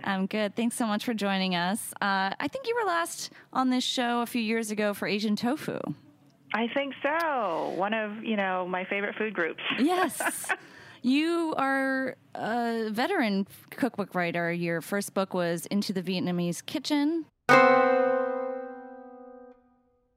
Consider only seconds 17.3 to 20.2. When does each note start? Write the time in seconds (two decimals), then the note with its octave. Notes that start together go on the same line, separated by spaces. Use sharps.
17.49 B3 C4 C5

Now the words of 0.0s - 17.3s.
I'm good. Thanks so much for joining us. Uh, I think you were last on this show a few years ago for Asian tofu. I think so. One of you know my favorite food groups. Yes. You are a veteran cookbook writer. Your first book was Into the Vietnamese Kitchen.